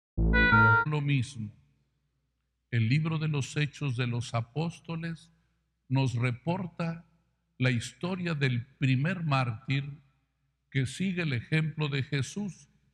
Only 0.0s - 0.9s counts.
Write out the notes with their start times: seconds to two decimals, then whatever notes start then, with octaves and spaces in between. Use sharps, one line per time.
0.17 A1
0.34 B4
0.52 A2 A#4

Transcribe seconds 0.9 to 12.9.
lo mismo el libro de los Hechos de los Apóstoles nos reporta la historia del primer mártir que sigue el ejemplo de Jesús,